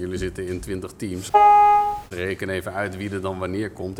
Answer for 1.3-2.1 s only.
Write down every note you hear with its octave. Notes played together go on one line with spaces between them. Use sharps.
G#4